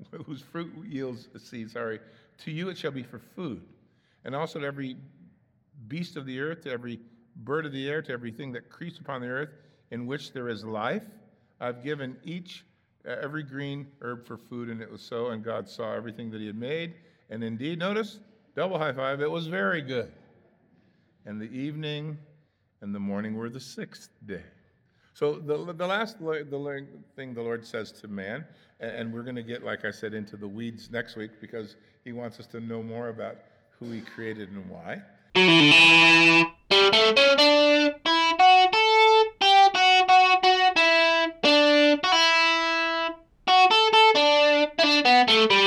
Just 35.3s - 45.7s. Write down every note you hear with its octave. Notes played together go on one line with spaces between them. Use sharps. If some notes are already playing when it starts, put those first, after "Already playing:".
F#3
E3
D3
E3
G3
A3
C#4
D4
E4
F#4
A4
G4
F#4
F#4
F#4
E4
D4
F#4
E4
F#4
A4
A4
D4
E4
D4
B3
A3
G3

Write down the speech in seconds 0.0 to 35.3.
whose fruit yields seed. Sorry, to you it shall be for food, and also to every beast of the earth, to every bird of the air, to everything that creeps upon the earth, in which there is life. I've given each uh, every green herb for food, and it was so. And God saw everything that He had made, and indeed, notice double high five. It was very good. And the evening and the morning were the sixth day. So the, the last the thing the Lord says to man, and we're going to get, like I said, into the weeds next week because He wants us to know more about who He created and why